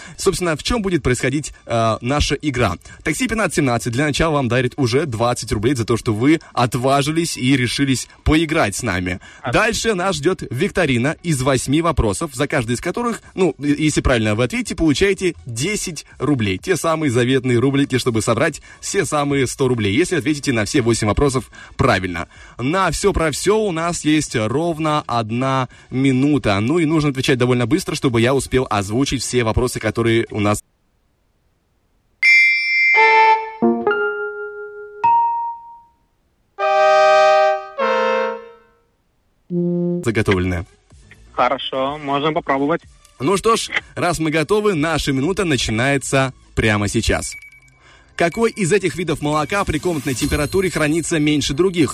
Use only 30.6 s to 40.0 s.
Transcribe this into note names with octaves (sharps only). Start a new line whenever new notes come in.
C7 D7
A4
A#3 F4
G#4 F6
A#5
G4 D#5
A3 A#4 C5
F3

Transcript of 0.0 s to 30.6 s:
Собственно, в чем будет происходить э, наша игра? Такси 1517 для начала вам дарит уже 20 рублей за то, что вы отважились и решились поиграть с нами. Дальше нас ждет викторина из 8 вопросов, за каждый из которых, ну, если правильно вы ответите, получаете 10 рублей. Те самые заветные рублики, чтобы собрать все самые 100 рублей, если ответите на все 8 вопросов правильно. На все про все у нас есть ровно одна минута. Ну и нужно отвечать довольно быстро, чтобы я успел озвучить все вопросы, которые у нас